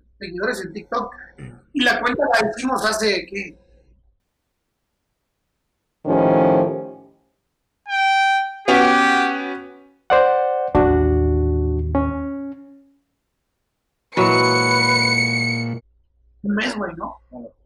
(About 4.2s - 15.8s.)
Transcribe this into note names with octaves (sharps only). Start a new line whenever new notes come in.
A2 D#3 F3 C#4 G4 C5
G5
B3 C#4 F#4 G4
C5 D5 F#5
A1 D#2 D4 F#4
C#4
A#2 E3 F#3 G#3 B4 C#7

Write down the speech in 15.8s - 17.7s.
Un mes, güey, ¿no?